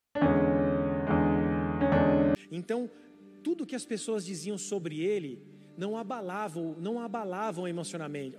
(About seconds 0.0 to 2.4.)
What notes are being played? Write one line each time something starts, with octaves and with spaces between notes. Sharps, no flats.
D4
E2 D3 G#3 C#4
E2 D3 G#3
C#4
E2 D3 G#3 D4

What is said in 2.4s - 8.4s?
Então, tudo que as pessoas diziam sobre ele não abalavam, não abalavam emocionalmente,